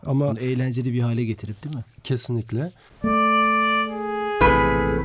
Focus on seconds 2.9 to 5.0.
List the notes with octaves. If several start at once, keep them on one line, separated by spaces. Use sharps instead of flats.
A3 D5
G#4
A#1 E2 A2 C3 B4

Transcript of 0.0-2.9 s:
Ama Bunu eğlenceli bir hale getirip değil mi? Kesinlikle.